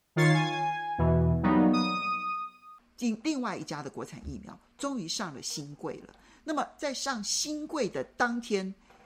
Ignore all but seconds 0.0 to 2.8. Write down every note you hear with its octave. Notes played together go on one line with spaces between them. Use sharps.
D#3 F4 C#5 A6 C7
G#5
E2 B2 E3
F#3 G3 A#3 B3 D#4
D#6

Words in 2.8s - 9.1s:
进另外一家的国产疫苗终于上了新贵了。那么在上新贵的当天，